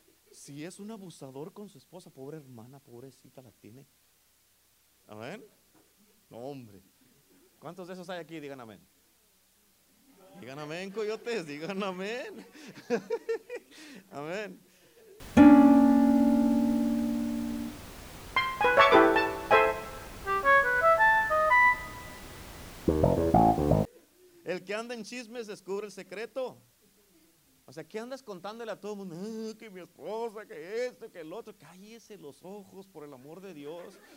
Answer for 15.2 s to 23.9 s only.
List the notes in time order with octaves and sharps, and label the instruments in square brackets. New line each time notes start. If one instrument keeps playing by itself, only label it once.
[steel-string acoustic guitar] A#3 C#4 D4 D5
[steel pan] C6
B4 G#5
C#5 E5 A5 C#6 D6
E4 G4 A4 B4 D6
A5
A4 C5 E5 G#5
[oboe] G4
C#5
B4
E5
A5
D#5
B5
[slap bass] D#2
F1
E2
A1
D2
G#1